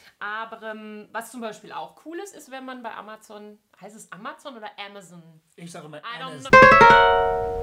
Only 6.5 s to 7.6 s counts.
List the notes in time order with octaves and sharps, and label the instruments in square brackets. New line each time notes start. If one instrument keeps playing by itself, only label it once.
[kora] C5
C#5
E5
A#4
F#5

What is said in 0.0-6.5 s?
Aber ähm, was zum Beispiel auch cool ist, ist, wenn man bei Amazon, heißt es Amazon oder Amazon? Ich sage immer I don't Amazon.